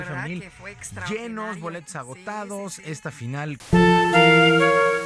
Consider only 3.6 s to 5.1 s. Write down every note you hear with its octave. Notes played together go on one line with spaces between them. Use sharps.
F3 A4
E3 A#4 F5
C#5